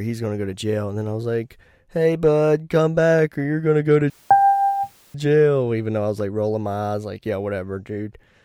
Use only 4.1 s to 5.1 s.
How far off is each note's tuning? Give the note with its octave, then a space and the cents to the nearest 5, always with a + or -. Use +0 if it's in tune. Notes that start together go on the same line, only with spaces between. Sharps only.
G5 +20